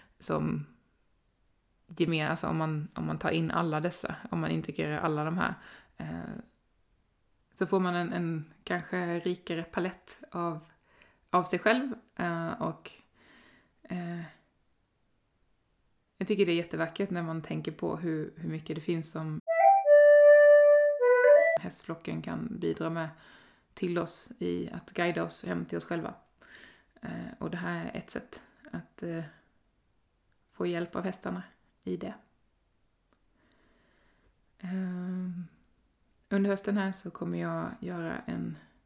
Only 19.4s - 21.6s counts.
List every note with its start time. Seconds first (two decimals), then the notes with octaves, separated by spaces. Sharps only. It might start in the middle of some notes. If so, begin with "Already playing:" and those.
19.48 E5
19.60 G5
19.84 D5
20.99 B4
21.11 B4
21.24 D5
21.36 E5